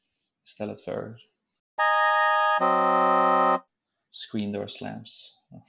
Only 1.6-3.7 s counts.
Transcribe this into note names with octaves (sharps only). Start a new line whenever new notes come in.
D#5 G#5 A#5
F#3 C4 D#5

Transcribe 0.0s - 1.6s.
istället för